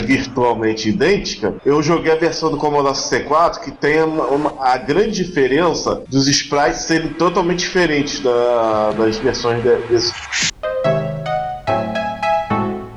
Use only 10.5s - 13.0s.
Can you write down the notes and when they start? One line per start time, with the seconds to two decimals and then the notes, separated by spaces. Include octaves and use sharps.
10.63 C5 D#5
10.84 C3 D#3 G#3 C#5 E5
11.26 D#5 F#5
11.67 A2 F#3 A3 C4 E5 G#5
11.95 E5 G#5
12.23 E5 G#5
12.50 A2 G#3 C4 F#4 A4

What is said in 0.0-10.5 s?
virtualmente idêntica, eu joguei a versão do Commodore 64 que tem uma, uma- a grande diferença dos sprites serem totalmente diferentes da- das versões de- desse.